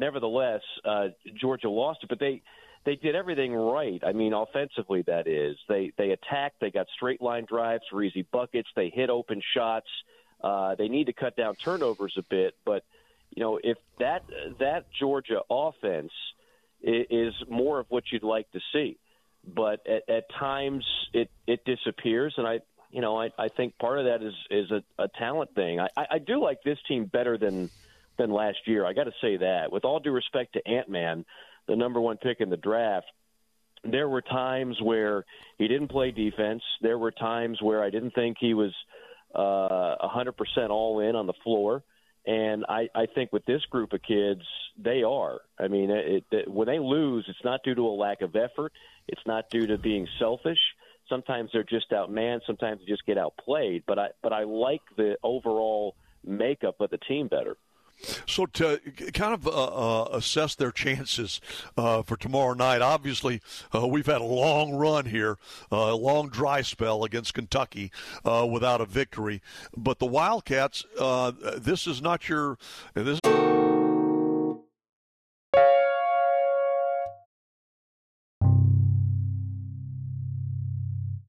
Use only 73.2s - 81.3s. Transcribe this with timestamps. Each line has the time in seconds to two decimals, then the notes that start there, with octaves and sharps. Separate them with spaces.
73.24 C3 D#3 A#3 D#4 F#4 A4
75.54 C#5 F5
78.41 G2 C3